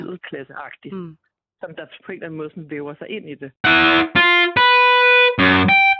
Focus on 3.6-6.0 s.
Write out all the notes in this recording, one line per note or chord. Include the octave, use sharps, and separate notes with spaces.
E4 F#5
F4
B4
F#2
G5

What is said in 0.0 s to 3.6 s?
middelklasseagtig. Mm. Som der på en eller anden måde sådan væver sig ind i det.